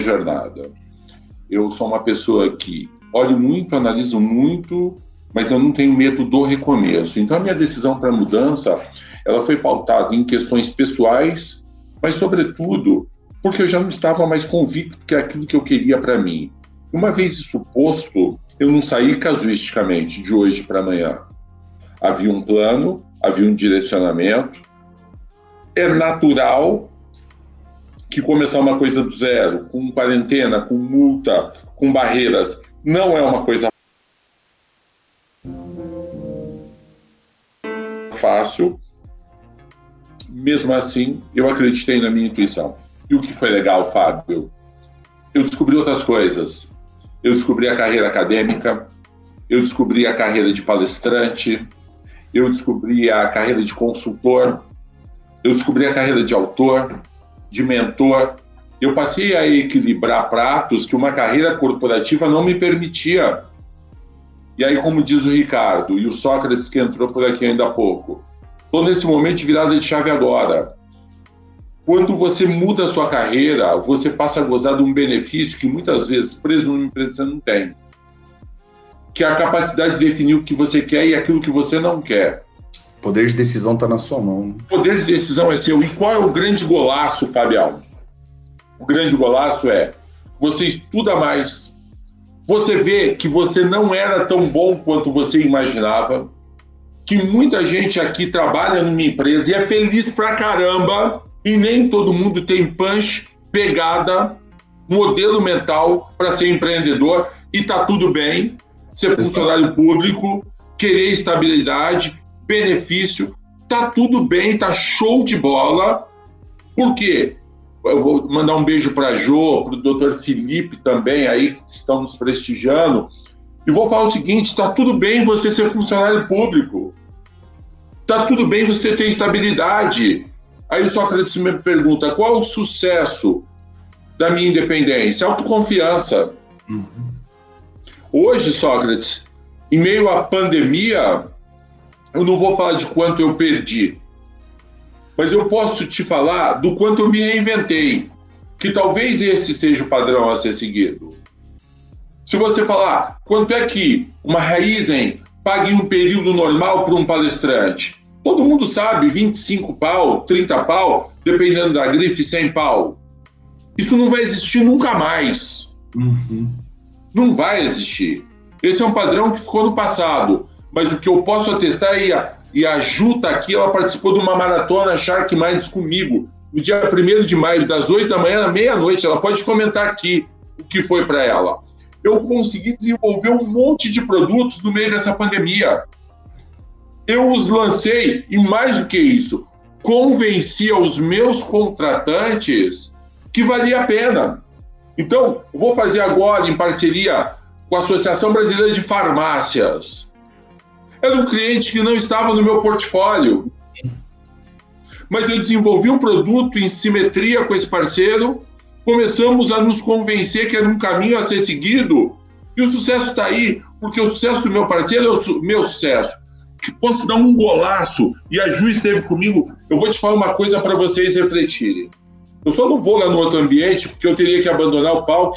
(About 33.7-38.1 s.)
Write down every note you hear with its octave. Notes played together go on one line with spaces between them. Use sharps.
B1 F2 C3 F3
E2 E3 F3 C5
E1 A1 D2 D#3
A3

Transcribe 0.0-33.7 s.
jornada. Eu sou uma pessoa que olho muito, analiso muito, mas eu não tenho medo do recomeço. Então, a minha decisão para mudança ela foi pautada em questões pessoais, mas, sobretudo, porque eu já não estava mais convicto que aquilo que eu queria para mim. Uma vez isso posto, eu não saí casuisticamente de hoje para amanhã. Havia um plano, havia um direcionamento. É natural que começar uma coisa do zero, com quarentena, com multa, com barreiras, não é uma coisa